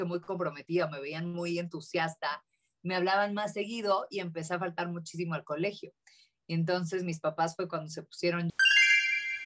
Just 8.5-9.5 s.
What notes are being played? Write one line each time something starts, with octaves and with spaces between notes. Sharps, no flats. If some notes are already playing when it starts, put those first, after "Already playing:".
G6
F7
G#6
C7
D7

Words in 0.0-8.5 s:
muy comprometida, me veían muy entusiasta, me hablaban más seguido y empecé a faltar muchísimo al colegio. Entonces mis papás fue cuando se pusieron